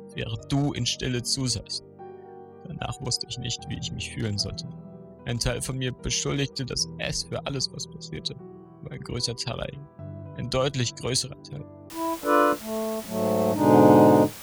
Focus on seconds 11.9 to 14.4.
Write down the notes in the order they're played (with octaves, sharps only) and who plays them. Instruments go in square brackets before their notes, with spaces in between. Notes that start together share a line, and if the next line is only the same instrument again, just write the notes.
[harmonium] E4
D4 F4 A4 B4 D5
A3
G#2 F#3 A3
G#2 B2 D3 G#3 D4 D#4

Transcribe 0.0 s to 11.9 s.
während du in Stille zusahst. Danach wusste ich nicht, wie ich mich fühlen sollte. Ein Teil von mir beschuldigte das S für alles, was passierte. Aber ein größer Teil, ein deutlich größerer Teil,